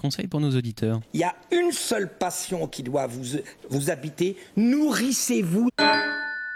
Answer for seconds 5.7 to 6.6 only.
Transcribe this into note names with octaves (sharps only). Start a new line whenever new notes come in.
A2 G#3 D4 F#6
A6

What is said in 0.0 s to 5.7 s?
conseil pour nos auditeurs? Il y a une seule passion qui doit vous, vous habiter. Nourrissez-vous